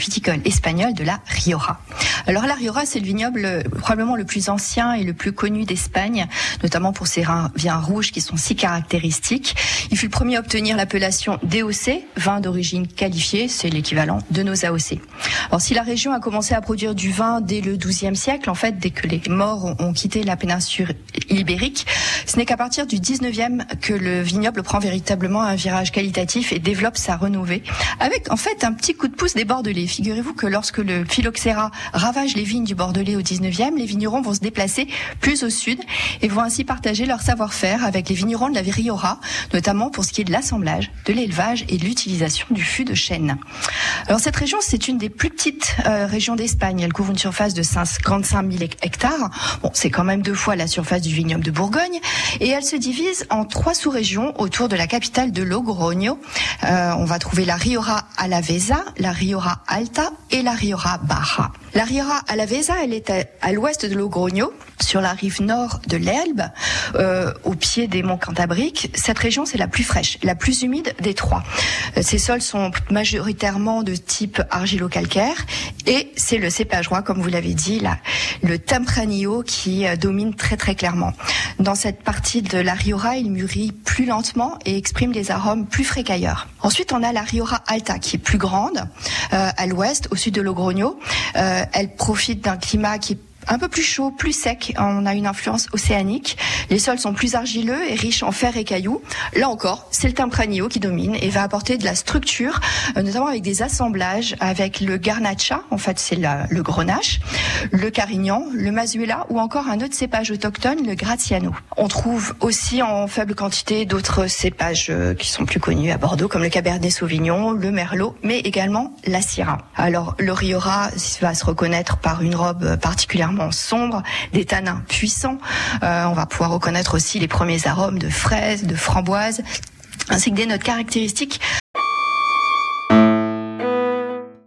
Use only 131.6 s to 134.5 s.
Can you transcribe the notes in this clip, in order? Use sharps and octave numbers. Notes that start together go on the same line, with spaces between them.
C#6 D6
A2
B3